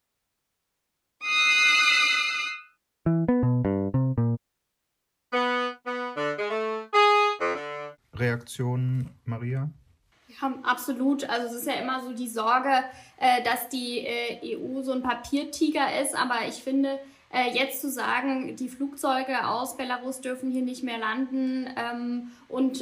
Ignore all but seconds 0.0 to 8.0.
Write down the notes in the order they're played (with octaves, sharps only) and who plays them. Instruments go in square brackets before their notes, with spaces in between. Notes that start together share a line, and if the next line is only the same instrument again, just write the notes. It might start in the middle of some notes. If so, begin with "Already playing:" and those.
[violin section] D#6 E6 F#6 C7
[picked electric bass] E3
B3
B2
G2
C3
A#2
[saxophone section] B3
B3
D3
G#3
A3
G#4
F2
D3